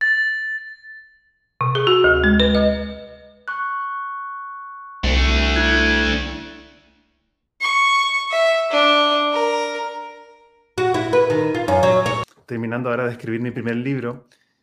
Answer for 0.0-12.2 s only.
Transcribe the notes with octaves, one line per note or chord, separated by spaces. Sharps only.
A6
C3
G#4
F#4
D2
G#3
B4
D#5
C#6 F#6
C2 A3 D4
E4 F#6 G#6
C#6
E5
D4
A#4
F#4
E4
B4
D#3
F4
F#2
F#3
C#5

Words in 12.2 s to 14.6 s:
terminando ahora de escribir mi primer libro